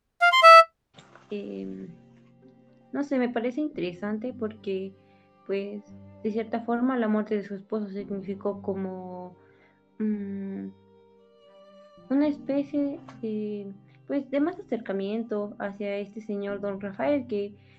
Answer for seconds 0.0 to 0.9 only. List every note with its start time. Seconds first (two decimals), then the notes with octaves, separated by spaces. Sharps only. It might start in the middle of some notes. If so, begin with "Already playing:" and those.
0.22 F5
0.32 C6
0.43 E5